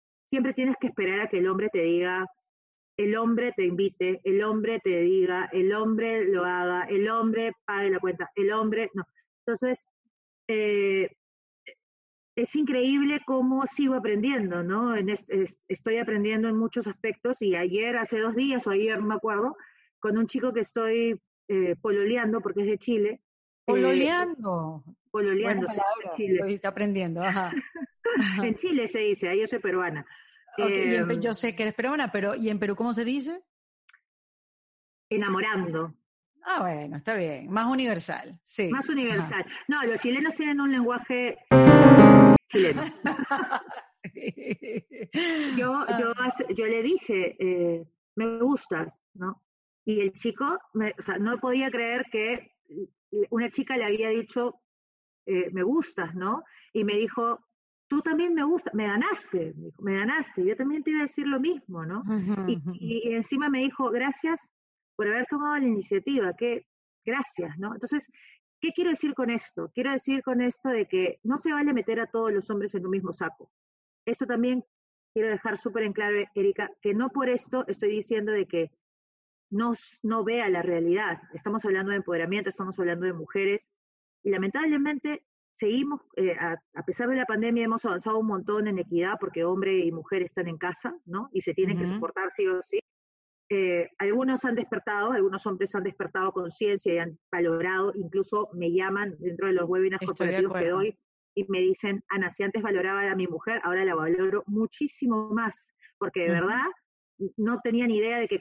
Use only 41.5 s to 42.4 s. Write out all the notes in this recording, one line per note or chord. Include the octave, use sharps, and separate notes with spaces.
C3 C4
D#3 D4
C3 C#4
G#3
C3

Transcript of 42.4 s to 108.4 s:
chileno. yo, yo, ah. yo le dije, eh, me gustas, ¿no? Y el chico, me, o sea, no podía creer que una chica le había dicho, eh, me gustas, ¿no? Y me dijo, tú también me gustas, me ganaste, me, dijo, me ganaste, yo también te iba a decir lo mismo, ¿no? y, y, encima me dijo, gracias por haber tomado la iniciativa, que gracias, ¿no? Entonces, ¿Qué quiero decir con esto? Quiero decir con esto de que no se vale meter a todos los hombres en un mismo saco. Esto también quiero dejar súper en claro, Erika, que no por esto estoy diciendo de que no, no vea la realidad. Estamos hablando de empoderamiento, estamos hablando de mujeres y lamentablemente seguimos, eh, a, pesar de la pandemia, hemos avanzado un montón en equidad porque hombre y mujer están en casa, ¿no? Y se tienen que soportar sí o sí. Eh, algunos han despertado, algunos hombres han despertado conciencia y han valorado, incluso me llaman dentro de los webinars corporativos que doy y me dicen, Ana, si antes valoraba a mi mujer, ahora la valoro muchísimo más, porque de verdad no tenía ni idea de que